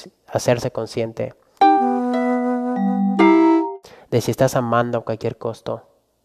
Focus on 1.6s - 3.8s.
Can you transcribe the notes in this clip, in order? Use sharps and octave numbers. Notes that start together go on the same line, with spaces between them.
D#4 G4 G5
B3
E5
G3
E4 G4 F5 A#5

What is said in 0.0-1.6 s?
hacerse consciente